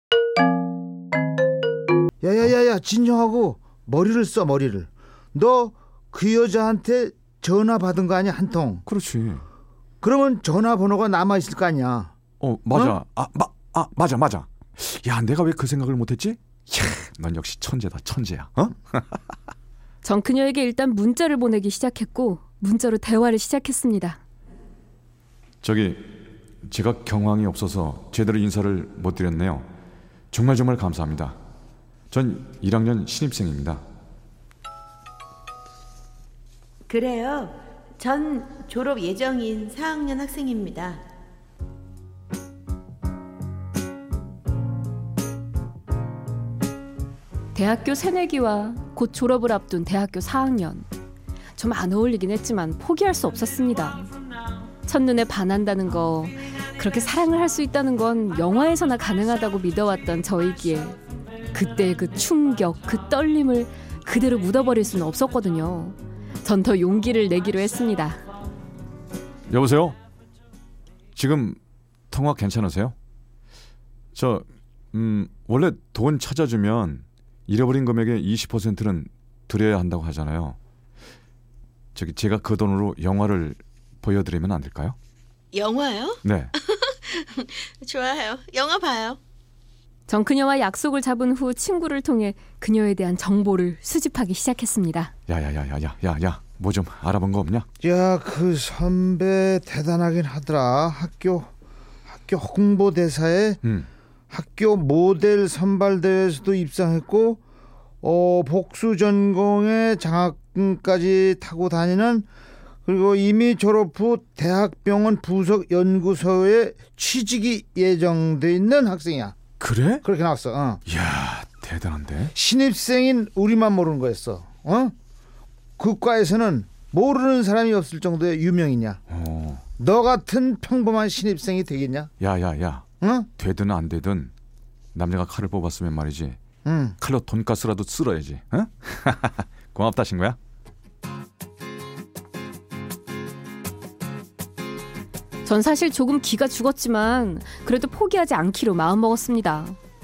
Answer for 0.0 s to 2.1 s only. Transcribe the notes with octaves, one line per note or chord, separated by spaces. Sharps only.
A#4
F3 C4 F5
D#3 C4 D#5
C5
A#4
D#3 C4 F4